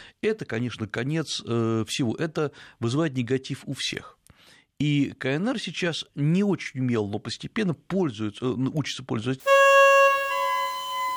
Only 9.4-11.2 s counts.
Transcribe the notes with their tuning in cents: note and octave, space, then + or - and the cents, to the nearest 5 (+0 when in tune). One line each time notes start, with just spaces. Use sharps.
C#5 -10
B5 +45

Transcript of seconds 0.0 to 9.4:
это, конечно, конец э, всего, это вызывает негатив у всех. И КНР сейчас не очень умел, но постепенно пользуется, э, учится пользоваться